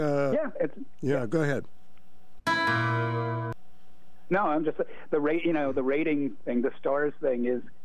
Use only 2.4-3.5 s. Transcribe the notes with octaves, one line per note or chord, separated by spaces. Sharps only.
E4
A#2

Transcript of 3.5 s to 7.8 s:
No, I'm just the rate. You know, the rating thing, the stars thing is